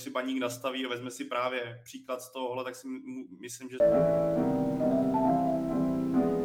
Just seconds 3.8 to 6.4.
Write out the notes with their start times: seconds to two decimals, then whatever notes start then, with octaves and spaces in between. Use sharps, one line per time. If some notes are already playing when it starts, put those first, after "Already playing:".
Already playing: E3 A3 C#4 E4 D5
3.92 E3 A3 C#4 E4
4.36 C3 D#3 G3 B3
4.80 C3 D#3 G3 B3 D#5
4.91 E5
5.03 E5
5.14 A5
5.24 E3 G3 C4 E4 F5
5.47 E5
5.68 E3 G3 C4 E4
6.13 F3 G#3 B3 D4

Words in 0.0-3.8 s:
si baník nastaví a vezme si právě příklad z tohohle, tak si myslím, že